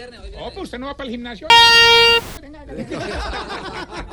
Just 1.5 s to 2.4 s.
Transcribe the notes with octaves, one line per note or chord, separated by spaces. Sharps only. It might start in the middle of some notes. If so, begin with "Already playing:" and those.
Already playing: A#4